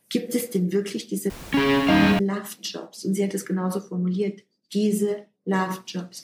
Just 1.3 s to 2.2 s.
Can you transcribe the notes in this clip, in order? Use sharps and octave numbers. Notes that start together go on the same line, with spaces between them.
C#4 G#4
D#2 G3 D#4 F5
G#3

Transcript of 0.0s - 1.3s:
gibt es denn wirklich diese